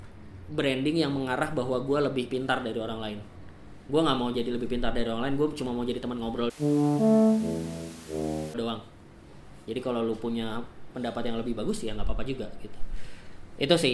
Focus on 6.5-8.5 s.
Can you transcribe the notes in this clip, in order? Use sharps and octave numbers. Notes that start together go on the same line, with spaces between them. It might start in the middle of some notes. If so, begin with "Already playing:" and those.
D3
A3
E2
D#2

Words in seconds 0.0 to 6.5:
branding yang mengarah bahwa gue lebih pintar dari orang lain. Gue nggak mau jadi lebih pintar dari orang lain gue cuma mau jadi teman ngobrol